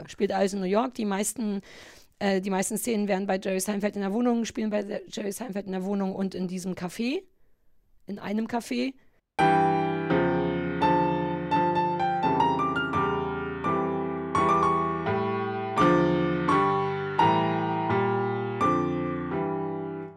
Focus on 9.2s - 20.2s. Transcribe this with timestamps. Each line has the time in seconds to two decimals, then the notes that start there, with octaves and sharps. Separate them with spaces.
9.39 G2 E3 G3 G5
10.10 E2 C#3 F3
10.81 E2 D3 F3 A5
11.51 G2 D3 F3 A5
11.75 A5
12.00 G5
12.23 F2 C#3 E3 G3 A5
12.40 A#5
12.59 D6
12.76 F6
12.93 E2 C#3 G3 D6
13.64 F2 E3 G3 D6
14.35 E2 E3 G3 C#6
14.49 D6
14.63 C#6
15.06 A2 G3
15.77 E2 D3 F3 D6
16.48 G2 D3 G3 C#6
17.18 A2 E3 G3 A#5
17.89 A#2 G3
18.60 F2 D3 F3 D6
19.31 G2 E3 G3